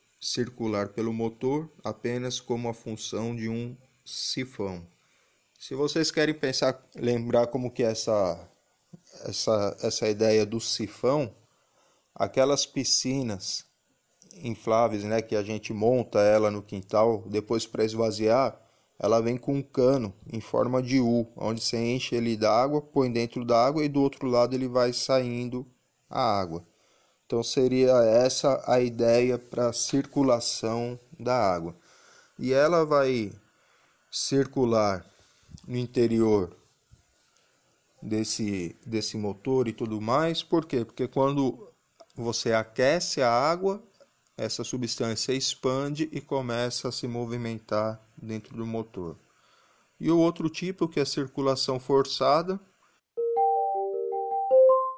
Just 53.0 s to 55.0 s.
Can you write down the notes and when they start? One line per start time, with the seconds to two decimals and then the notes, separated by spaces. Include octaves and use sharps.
53.17 A#4
53.37 G5
53.56 D5
53.74 G4
53.93 A#4
54.12 G5
54.31 G5
54.51 C5
54.69 C6